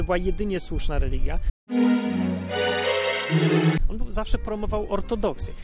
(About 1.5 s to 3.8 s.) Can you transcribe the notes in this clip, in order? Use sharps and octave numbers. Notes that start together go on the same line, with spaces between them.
G#3 B3 A#4
F#2
G#4 B4 D5 F#5 A#5 F#6
C5 E5 A#5 C6 C#6
D#3 E3 F#4 G#4 A4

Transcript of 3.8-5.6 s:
On był, zawsze promował ortodoksję.